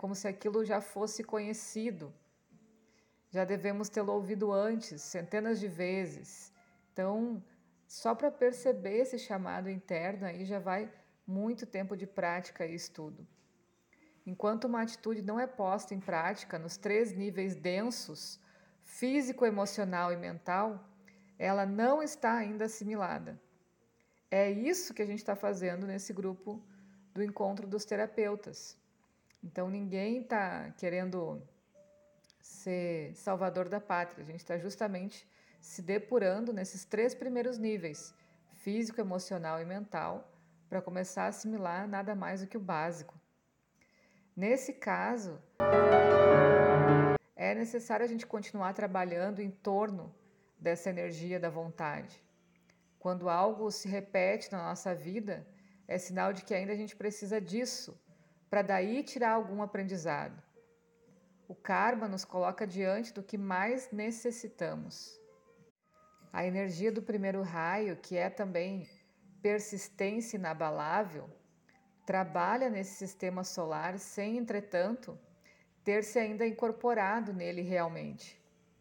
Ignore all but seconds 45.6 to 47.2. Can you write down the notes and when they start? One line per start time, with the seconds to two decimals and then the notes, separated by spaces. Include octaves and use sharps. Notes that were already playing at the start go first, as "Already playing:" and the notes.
Already playing: F#1 D5
45.72 G#3 E5
45.92 G#3 F#5
46.10 F#1 D5
46.30 D3 C#5
46.49 G#3
46.70 D3
46.88 D3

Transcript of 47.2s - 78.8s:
é necessário a gente continuar trabalhando em torno dessa energia da vontade. Quando algo se repete na nossa vida, é sinal de que ainda a gente precisa disso, para daí tirar algum aprendizado. O karma nos coloca diante do que mais necessitamos. A energia do primeiro raio, que é também persistência inabalável, trabalha nesse sistema solar sem, entretanto, ter se ainda incorporado nele realmente.